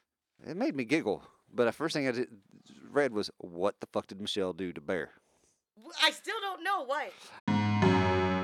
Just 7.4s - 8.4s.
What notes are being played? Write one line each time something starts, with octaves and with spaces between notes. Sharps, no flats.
G#2
F#2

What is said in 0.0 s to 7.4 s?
It made me giggle, but the first thing I did, read was, "What the fuck did Michelle do to Bear?" I still don't know why.